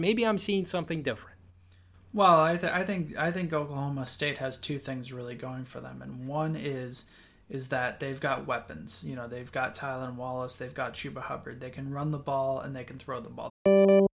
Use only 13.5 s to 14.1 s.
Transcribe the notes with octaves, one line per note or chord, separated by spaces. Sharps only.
G3 D5
D5